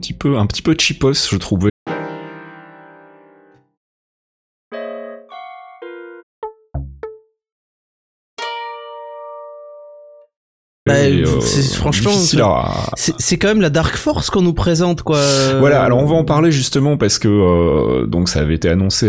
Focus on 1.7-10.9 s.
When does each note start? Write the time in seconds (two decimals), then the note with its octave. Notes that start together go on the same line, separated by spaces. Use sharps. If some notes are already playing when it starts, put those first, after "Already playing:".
1.87 D#3 E3 G3 D4 A#4 C5
4.72 A#3 G#4 C5 C#5 D#5 E5
5.29 F5 F#5 C#6 D6
5.82 F4 A#4 B4
6.43 A4
6.74 C#2
7.03 A4
8.38 A#4 D5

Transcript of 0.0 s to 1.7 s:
petit peu, un petit peu cheapos, je trouvais.